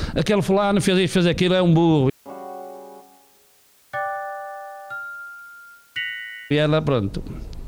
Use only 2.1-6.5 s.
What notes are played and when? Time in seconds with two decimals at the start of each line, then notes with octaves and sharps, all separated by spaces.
2.26 C#3 G3 F#4
3.93 D5 G5 D6 F#6 A6
4.90 F6
5.96 F#6 A#6 B6 C#7 F7 F#7